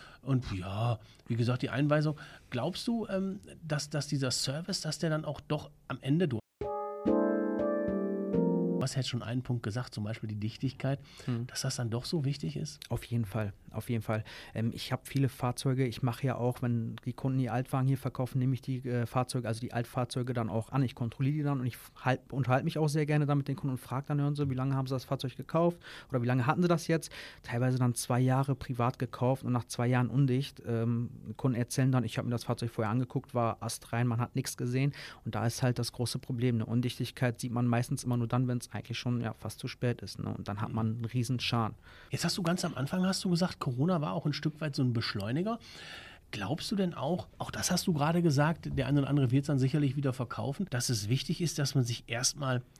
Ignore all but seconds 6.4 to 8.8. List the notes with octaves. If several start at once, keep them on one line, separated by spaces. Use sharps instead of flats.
G#4 D5
G#3 A#3 D4 E4 A4 C5
D5
G3
F3 A3 C4 A#4